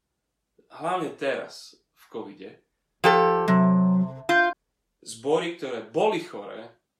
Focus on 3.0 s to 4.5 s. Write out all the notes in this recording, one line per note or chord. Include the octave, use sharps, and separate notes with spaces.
F3 G4 A4
C3 F#3
F4 G6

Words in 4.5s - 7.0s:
zbory, ktoré boli choré,